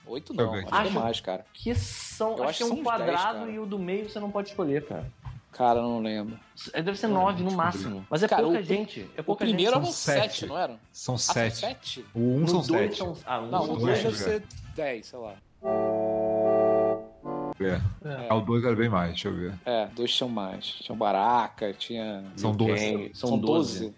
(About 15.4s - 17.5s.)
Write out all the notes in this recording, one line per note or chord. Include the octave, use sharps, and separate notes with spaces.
A2 F#3 A3 G4
G4
D3 F#3 B3 D4 F4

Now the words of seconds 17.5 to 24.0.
É. Ah, o 2 era bem mais, deixa eu ver. É, dois tinham mais. Tinha um Baraka, tinha. São Liu 12. Kang, São 12.